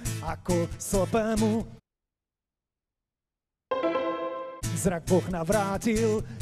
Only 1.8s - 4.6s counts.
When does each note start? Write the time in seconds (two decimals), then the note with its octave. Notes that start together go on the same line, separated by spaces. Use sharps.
3.71 C5
3.83 E4
3.95 C5